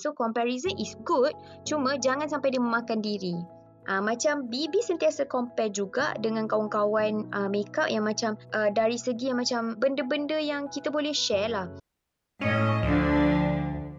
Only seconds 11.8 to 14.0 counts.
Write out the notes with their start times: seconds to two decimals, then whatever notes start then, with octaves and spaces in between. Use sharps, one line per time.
12.41 A2 C#4 D#5
12.83 D2 D3 F3 D4